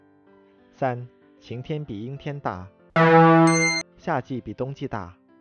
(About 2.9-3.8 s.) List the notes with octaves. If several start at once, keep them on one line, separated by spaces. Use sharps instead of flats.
E3
C7